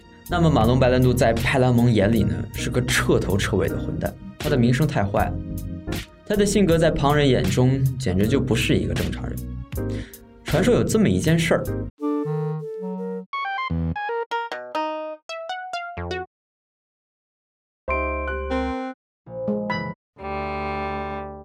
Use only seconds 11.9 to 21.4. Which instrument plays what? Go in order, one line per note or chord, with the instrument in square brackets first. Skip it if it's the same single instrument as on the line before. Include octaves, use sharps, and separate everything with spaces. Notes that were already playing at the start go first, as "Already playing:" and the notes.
[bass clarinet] D4 [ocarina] A4
[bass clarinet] D#3
[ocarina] A4
[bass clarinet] F#3
[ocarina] A#4
[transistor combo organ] C#6
G5
C6
E2
G#5
A#4
[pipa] A#4
B2
D#4
[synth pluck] E5
F#5
F5
F2
F#4
[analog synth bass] C#2 [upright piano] D#4 G4 E5 [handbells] C5 C6 D7
[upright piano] G3 F#6
[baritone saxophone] C4 [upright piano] A#4
[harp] A#1
[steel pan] G#3
[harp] F#1 B1 E3 [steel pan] B5
[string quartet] D2 G3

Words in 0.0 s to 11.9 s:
那么马龙白兰度在派拉蒙眼里呢，是个彻头彻尾的混蛋，他的名声太坏了。他的性格在旁人眼中简直就不是一个正常人。传说有这么一件事儿，